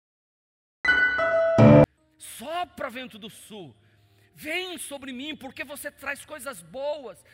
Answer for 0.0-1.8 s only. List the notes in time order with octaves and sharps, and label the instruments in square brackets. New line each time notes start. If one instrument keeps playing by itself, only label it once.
[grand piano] F#6 B6
E5
[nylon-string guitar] D2 B2 D4 [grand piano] E5